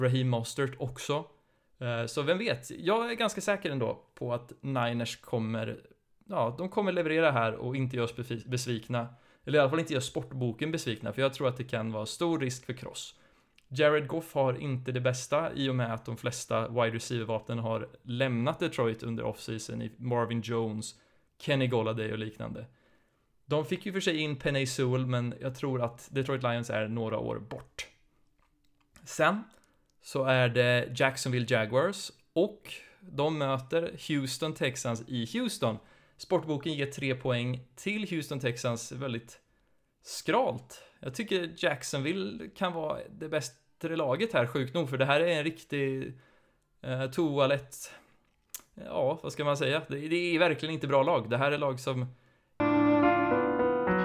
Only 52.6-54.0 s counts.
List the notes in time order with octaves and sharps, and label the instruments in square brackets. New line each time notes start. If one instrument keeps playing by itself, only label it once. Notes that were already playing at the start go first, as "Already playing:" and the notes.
Already playing: [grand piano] A2 F4 [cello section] D4
[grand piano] A2
F4
B3
B3
F#3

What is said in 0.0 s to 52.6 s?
Raheem Mostert också. Eh, så vem vet? Jag är ganska säker ändå på att Niners kommer, ja, de kommer leverera här och inte göra oss besvikna. Eller i alla fall inte göra sportboken besvikna, för jag tror att det kan vara stor risk för kross. Jared Goff har inte det bästa i och med att de flesta wide receiver-vapnen har lämnat Detroit under offseason i Marvin Jones, Kenny Golladay och liknande. De fick ju för sig in Penny Sewell, men jag tror att Detroit Lions är några år bort. Sen så är det Jacksonville Jaguars och de möter Houston Texans i Houston. Sportboken ger tre poäng till Houston Texans väldigt skralt. Jag tycker Jacksonville kan vara det bättre laget här, sjukt nog, för det här är en riktig eh, toalett... Ja, vad ska man säga? Det, det, är verkligen inte bra lag. Det här är lag som